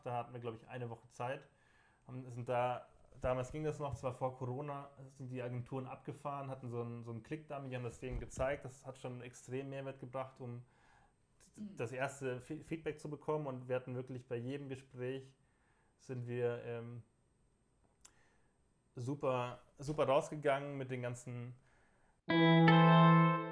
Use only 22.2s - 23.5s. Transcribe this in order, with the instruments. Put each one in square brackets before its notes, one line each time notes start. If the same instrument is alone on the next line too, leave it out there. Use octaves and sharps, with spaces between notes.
[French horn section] E3 [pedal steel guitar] E4
[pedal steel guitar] A4 C5